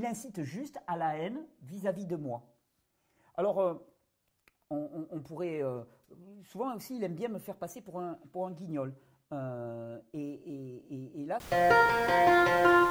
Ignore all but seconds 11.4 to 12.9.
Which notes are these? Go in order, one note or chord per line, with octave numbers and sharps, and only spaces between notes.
F3
A#4
A#3
F3
F4
F3
F4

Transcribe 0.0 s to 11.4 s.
incite juste à la haine vis-à-vis de moi. Alors, euh, on, pourrait. euh, souvent aussi, il aime bien me faire passer pour un, guignol. Euh, et, là,